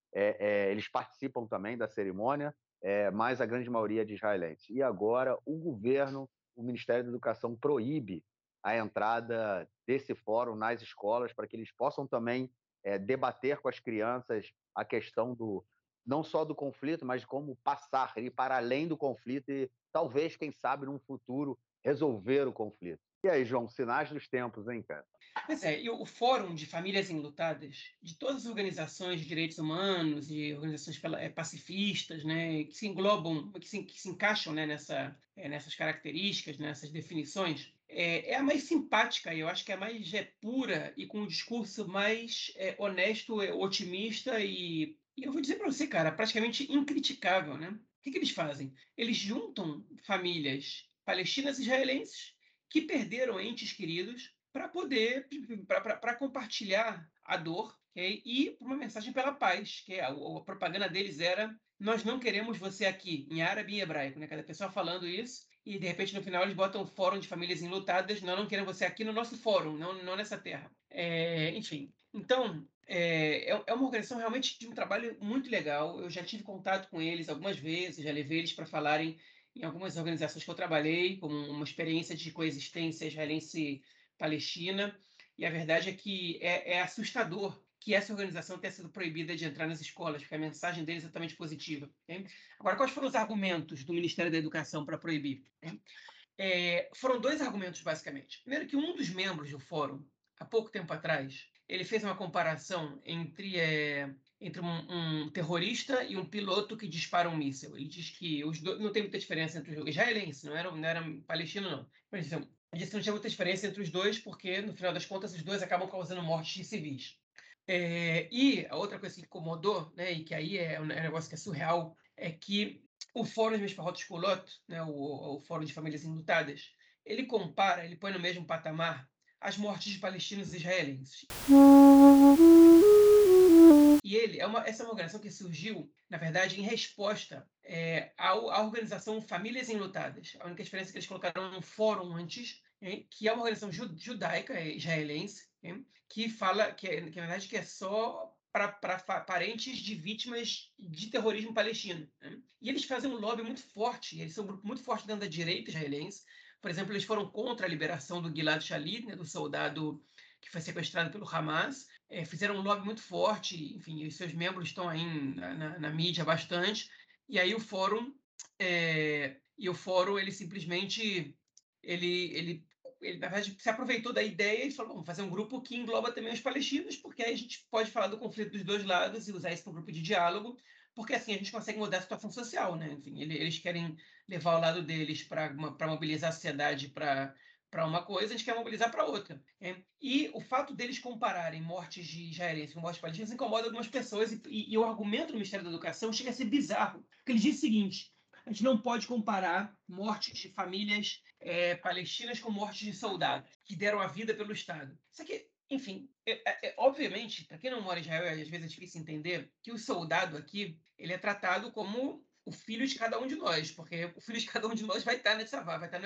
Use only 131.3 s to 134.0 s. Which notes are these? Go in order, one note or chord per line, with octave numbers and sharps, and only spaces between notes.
C#4
E4
G#4
F#4
E4
D4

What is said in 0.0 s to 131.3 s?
é, é, eles participam também da cerimônia, é, mas a grande maioria é de israelenses. E agora o governo, o Ministério da Educação proíbe a entrada desse fórum nas escolas para que eles possam também debater com as crianças a questão do, não só do conflito, mas de como passar, ir para além do conflito e talvez, quem sabe, num futuro, resolver o conflito. E aí, João, sinais dos tempos, hein, cara? Pois é, e o Fórum de Famílias Enlutadas, de todas as organizações de direitos humanos e organizações é, pacifistas, né, que se englobam, que se, que se encaixam né, nessa, é, nessas características, nessas definições, é, é, a mais simpática, eu acho que é a mais é, pura e com um discurso mais é, honesto, é, otimista e, e eu vou dizer para você, cara, praticamente incriticável, né? O que, que eles fazem? Eles juntam famílias palestinas israelenses que perderam entes queridos para poder para compartilhar a dor okay? e uma mensagem pela paz que é a, a, propaganda deles era nós não queremos você aqui em árabe e hebraico né cada pessoa falando isso e de repente no final eles botam um fórum de famílias enlutadas. Nós não queremos você aqui no nosso fórum não, não nessa terra. É, enfim. Então é, é, é uma organização realmente de um trabalho muito legal. Eu já tive contato com eles algumas vezes já levei eles para falarem em algumas organizações que eu trabalhei, como uma experiência de coexistência israelense-palestina, e a verdade é que é, é, assustador que essa organização tenha sido proibida de entrar nas escolas, porque a mensagem deles é totalmente positiva. Okay? Agora, quais foram os argumentos do Ministério da Educação para proibir? É, foram dois argumentos, basicamente. Primeiro, que um dos membros do fórum, há pouco tempo atrás, ele fez uma comparação entre, é, entre um, um, terrorista e um piloto que dispara um míssil. Ele diz que os dois, não tem muita diferença entre os israelenses, não era, não era palestino, não. Então, ele disse que não tinha muita diferença entre os dois, porque, no final das contas, os dois acabam causando mortes de civis. É, e a outra coisa que incomodou, né, e que aí é um negócio que é surreal, é que o Fórum de Mesparrot Escolot, né, o, o Fórum de Famílias Enlutadas, ele compara, ele põe no mesmo patamar as mortes de palestinos e israelenses.